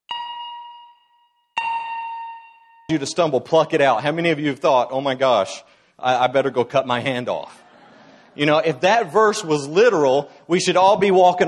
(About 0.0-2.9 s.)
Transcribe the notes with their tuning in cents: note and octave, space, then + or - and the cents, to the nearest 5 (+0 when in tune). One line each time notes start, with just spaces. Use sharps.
A#5 +40
A#5 -25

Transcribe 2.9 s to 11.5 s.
you to stumble, pluck it out. How many of you have thought, Oh my gosh, I, I better go cut my hand off? You know, if that verse was literal, we should all be walking